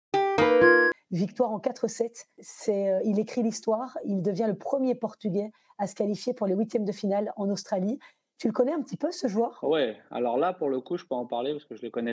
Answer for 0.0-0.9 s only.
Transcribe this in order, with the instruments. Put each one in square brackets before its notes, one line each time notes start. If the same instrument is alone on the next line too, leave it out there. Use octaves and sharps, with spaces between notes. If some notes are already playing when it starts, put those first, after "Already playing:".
[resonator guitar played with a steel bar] G4
[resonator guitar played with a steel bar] A#3 [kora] D#4 B4
[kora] F4 [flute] G#6